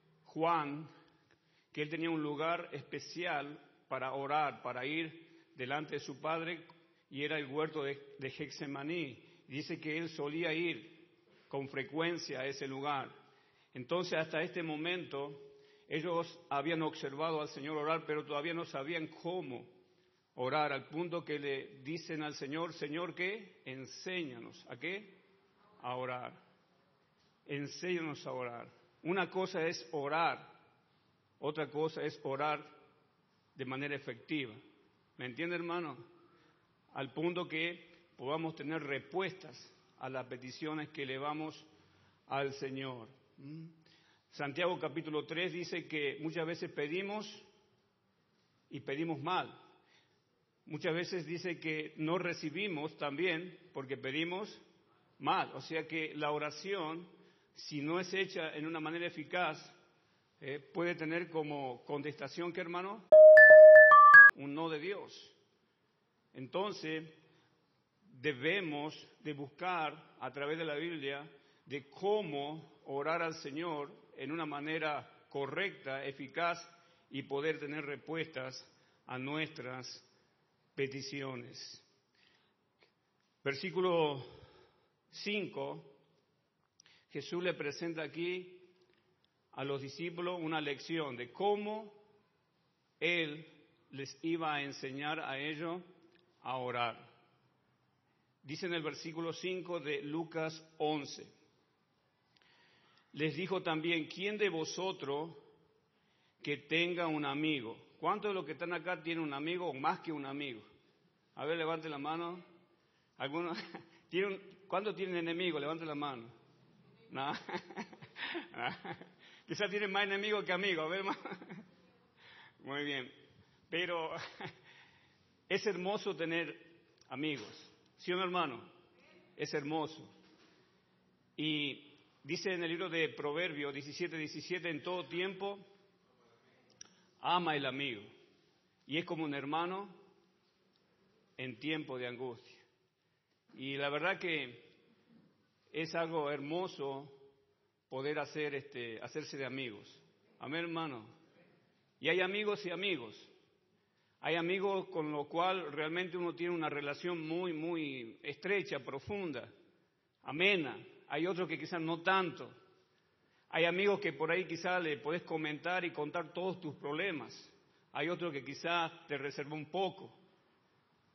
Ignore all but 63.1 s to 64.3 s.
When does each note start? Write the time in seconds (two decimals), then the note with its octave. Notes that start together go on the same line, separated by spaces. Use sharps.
63.12 D#5
63.37 A6
63.50 D#5
63.76 A6
63.91 D6
64.14 G#6